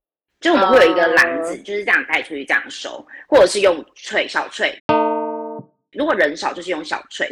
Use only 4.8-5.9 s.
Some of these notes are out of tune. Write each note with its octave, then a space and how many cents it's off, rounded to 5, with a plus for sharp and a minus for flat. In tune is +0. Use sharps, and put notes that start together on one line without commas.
A3 +45 D#4 -25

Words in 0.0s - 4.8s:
就我们会有一个篮子，就是这样带出去这样收，或者是用脆小脆。